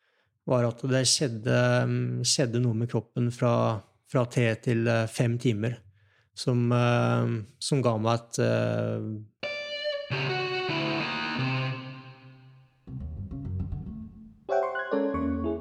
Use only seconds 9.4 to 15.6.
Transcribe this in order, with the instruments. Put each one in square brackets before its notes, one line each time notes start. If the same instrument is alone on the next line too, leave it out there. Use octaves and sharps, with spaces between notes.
[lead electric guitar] D5
C#3 G4
F#4
D2 E4
A#3 D#5
C3
[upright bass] C2
D#2
G2
C#3
F#2
D3
D3
A3
[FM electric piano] G4 C5 C#5 E5 F#5 G5
C5 C6 C#6
F#6 G#6
G#3 C#4 A4 A#4 C#5 D5
E2 A#3 C#4 C#6
E4 G#4